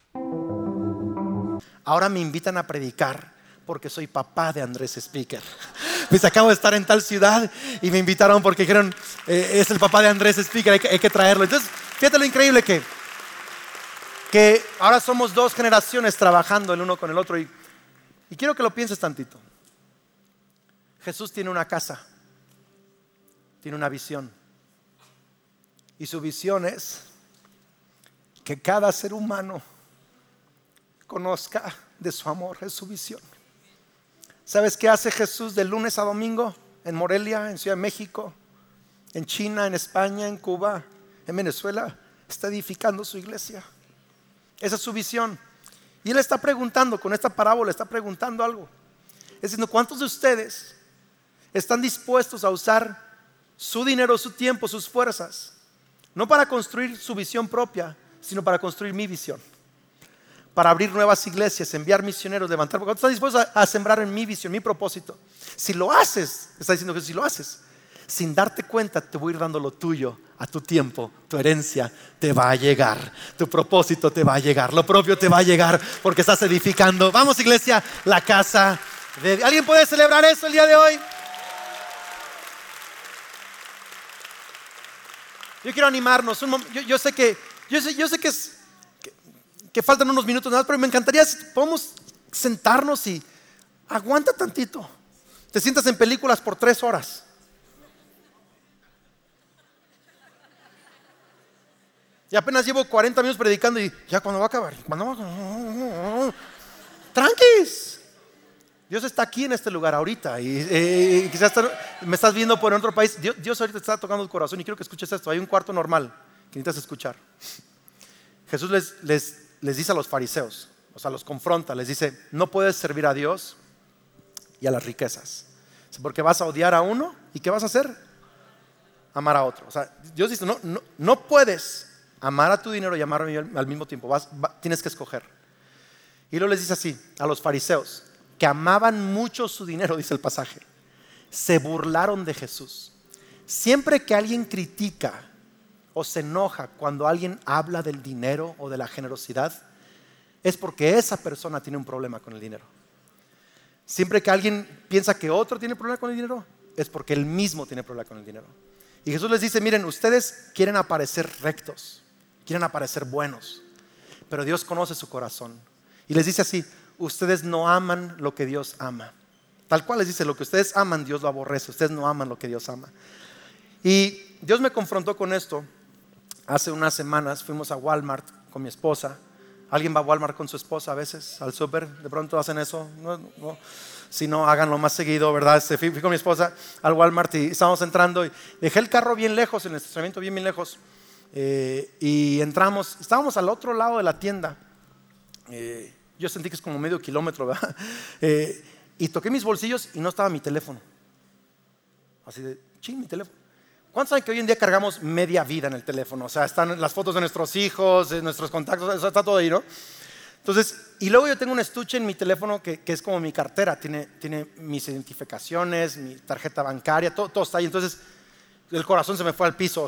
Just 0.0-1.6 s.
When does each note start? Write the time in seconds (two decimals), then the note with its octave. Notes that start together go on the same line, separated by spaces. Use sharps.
0.15 C4 E4
0.32 E3
0.49 G#2
0.66 G3
0.83 G#2
1.00 G#2
1.17 G3
1.35 G#2
1.42 E4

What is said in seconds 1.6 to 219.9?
ahora me invitan a predicar porque soy papá de Andrés Speaker. Pues acabo de estar en tal ciudad y me invitaron porque dijeron, eh, es el papá de Andrés Speaker, hay que, hay que traerlo. Entonces, fíjate lo increíble que que ahora somos dos generaciones trabajando el uno con el otro y, quiero que lo pienses tantito. Jesús tiene una casa, tiene una visión y su visión es que cada ser humano conozca de su amor, es su visión. ¿Sabes qué hace Jesús de lunes a domingo en Morelia, en Ciudad de México, en China, en España, en Cuba, en Venezuela? Está edificando su iglesia. Esa es su visión. Y él está preguntando, con esta parábola, está preguntando algo. Es diciendo, ¿cuántos de ustedes están dispuestos a usar su dinero, su tiempo, sus fuerzas? No para construir su visión propia, sino para construir mi visión. Para abrir nuevas iglesias, enviar misioneros, levantar. ¿Cuántos están dispuestos a, a sembrar en mi visión, mi propósito? Si lo haces, está diciendo que si lo haces, sin darte cuenta te voy a ir dando lo tuyo a tu tiempo, tu herencia te va a llegar, tu propósito te va a llegar, lo propio te va a llegar porque estás edificando. Vamos iglesia, la casa de... ¿Alguien puede celebrar eso el día de hoy? Yo quiero animarnos. yo, sé que, yo sé, yo sé que, es, que, faltan unos minutos más, pero me encantaría si podemos sentarnos y aguanta tantito. Te sientas en películas por tres horas. Y apenas llevo 40 minutos predicando y ya cuando va a acabar, cuando va a acabar. Tranquis. Dios está aquí en este lugar ahorita y, eh, quizás me estás viendo por otro país. Dios, Dios, ahorita está tocando el corazón y quiero que escuches esto. Hay un cuarto normal que necesitas escuchar. Jesús les, les, dice a los fariseos, o sea, los confronta, les dice, no puedes servir a Dios y a las riquezas. Porque vas a odiar a uno y ¿qué vas a hacer? Amar a otro. O sea, Dios dice, no, no, no puedes amar a tu dinero y amarme al mismo tiempo. Vas, tienes que escoger. Y luego les dice así a los fariseos, que amaban mucho su dinero, dice el pasaje, se burlaron de Jesús. Siempre que alguien critica o se enoja cuando alguien habla del dinero o de la generosidad, es porque esa persona tiene un problema con el dinero. Siempre que alguien piensa que otro tiene problema con el dinero, es porque él mismo tiene problema con el dinero. Y Jesús les dice, miren, ustedes quieren aparecer rectos, quieren aparecer buenos. pero Dios conoce su corazón. Y les dice así, ustedes no aman lo que Dios ama. Tal cual les dice, lo que ustedes aman, Dios lo aborrece. Ustedes no aman lo que Dios ama. Y Dios me confrontó con esto. Hace unas semanas fuimos a Walmart con mi esposa. ¿Alguien va a Walmart con su esposa a veces? ¿Al súper? ¿De pronto hacen eso? Si no, háganlo más seguido, ¿verdad? Este, fui, con mi esposa al Walmart y estábamos entrando y dejé el carro bien lejos, en el estacionamiento bien, bien lejos. Eh, y entramos, estábamos al otro lado de la tienda. Eh, yo sentí que es como medio kilómetro, ¿verdad? Eh, y toqué mis bolsillos y no estaba mi teléfono. Así de, ching, mi teléfono. ¿Cuántos saben que hoy en día cargamos media vida en el teléfono? O sea, están las fotos de nuestros hijos, de nuestros contactos, está todo ahí, ¿no? Entonces, y luego yo tengo un estuche en mi teléfono que, es como mi cartera, tiene, tiene, mis identificaciones, mi tarjeta bancaria, todo, todo, está ahí. Entonces, el corazón se me fue al piso, o